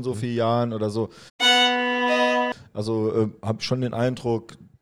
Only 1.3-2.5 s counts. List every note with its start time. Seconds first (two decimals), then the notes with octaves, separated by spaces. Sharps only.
1.41 B3 F#5
2.09 D#5